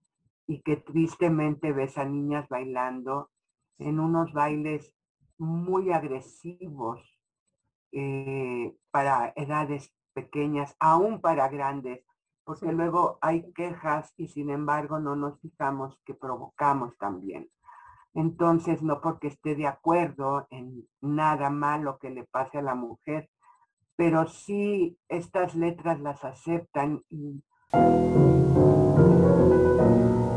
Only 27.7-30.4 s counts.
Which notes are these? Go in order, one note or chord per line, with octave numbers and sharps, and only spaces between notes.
E1 E2 B2 F5
F1 E2 C#3 F#3
G#1 F#2 D3 F#3 C5
F#1 F2 C3 F3 A#4
B4
C#5
E2 B2 F#3 C5
B4
B4
B1 A#2 F#3 D#5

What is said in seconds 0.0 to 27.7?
y que tristemente ves a niñas bailando en unos bailes muy agresivos eh, para edades pequeñas, aún para grandes, porque luego hay quejas y sin embargo no nos fijamos que provocamos también. Entonces, no porque esté de acuerdo en nada malo que le pase a la mujer, pero sí estas letras las aceptan y